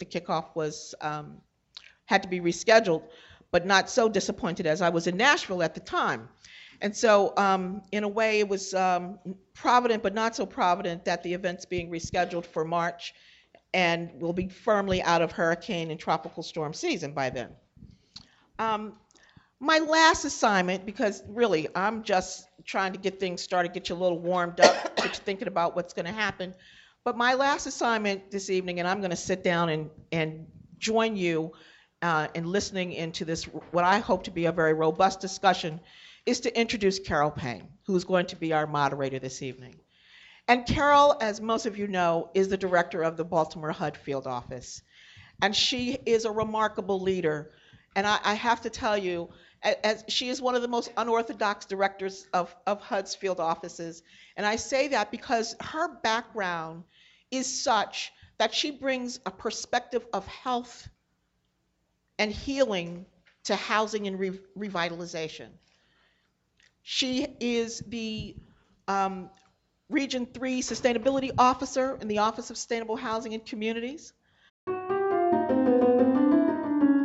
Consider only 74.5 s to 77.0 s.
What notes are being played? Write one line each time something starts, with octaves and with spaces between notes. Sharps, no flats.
F#4
G4
F4
D#4
C4
B3
B3
C4
D4
E4
D#4
D4
C#4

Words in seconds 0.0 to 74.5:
the kickoff was um, had to be rescheduled, but not so disappointed as I was in Nashville at the time. And so, um, in a way, it was um, provident, but not so provident, that the event's being rescheduled for March and will be firmly out of hurricane and tropical storm season by then. Um, my last assignment, because really I'm just trying to get things started, get you a little warmed up, get you thinking about what's going to happen. But my last assignment this evening, and I'm going to sit down and, and join you uh, in listening into this, what I hope to be a very robust discussion, is to introduce Carol Payne, who's going to be our moderator this evening. And Carol, as most of you know, is the director of the Baltimore HUD field office. And she is a remarkable leader. And I, I have to tell you, as she is one of the most unorthodox directors of, of HUD's field offices. And I say that because her background is such that she brings a perspective of health and healing to housing and re- revitalization. She is the um, Region 3 Sustainability Officer in the Office of Sustainable Housing and Communities.